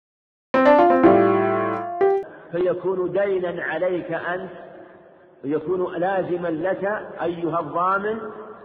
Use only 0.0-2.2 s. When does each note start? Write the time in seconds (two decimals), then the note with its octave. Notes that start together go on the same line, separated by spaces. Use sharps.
0.54 C4
0.65 D4
0.79 F4
0.90 C4
1.03 A2 G3 F4
2.01 G4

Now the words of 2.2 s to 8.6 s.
فيكون دينا عليك أنت يكون لازما لك أيها الضامن